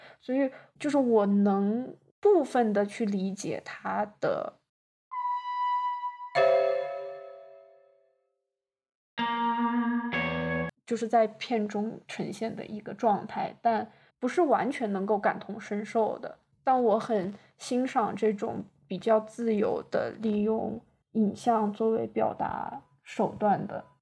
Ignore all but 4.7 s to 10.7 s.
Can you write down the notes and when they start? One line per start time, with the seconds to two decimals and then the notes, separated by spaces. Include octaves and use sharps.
5.14 B5
6.35 G4 C5 C#5 E5 F5
9.19 A#3
10.13 E2 C#5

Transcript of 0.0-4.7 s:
所以就是我能部分的去理解他的